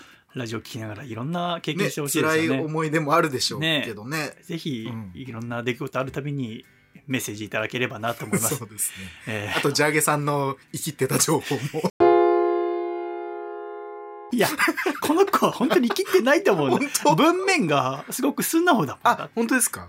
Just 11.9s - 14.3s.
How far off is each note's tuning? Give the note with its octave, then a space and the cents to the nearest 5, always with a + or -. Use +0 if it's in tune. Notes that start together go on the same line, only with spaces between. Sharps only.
F4 +0 G#4 -5 B4 +0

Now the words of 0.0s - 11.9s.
ラジオ聞きながらいろんな経験ね、してほしいです辛いよね。思い出もあるでしょうけどね。ぜひうん、いろんな出来事あるたびにメッセージいただければなと思います。そうですね。えーあと、ジャーゲさんの生きてた情報も。